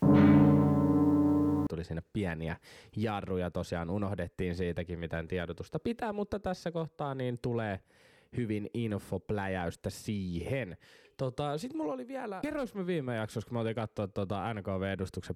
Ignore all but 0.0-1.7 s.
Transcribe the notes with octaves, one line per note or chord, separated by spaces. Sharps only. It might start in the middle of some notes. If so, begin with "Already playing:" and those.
F#2 D3 G#3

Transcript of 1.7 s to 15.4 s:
tuli sinne pieniä jarruja. Tosiaan unohdettiin siitäkin, miten tiedotusta pitää, mutta tässä kohtaa niin tulee hyvin infopläjäystä siihen. Tota, Sitten mulla oli vielä, kerroinko me viime jaksossa, kun me oltiin katsoa tota NKV-edustuksen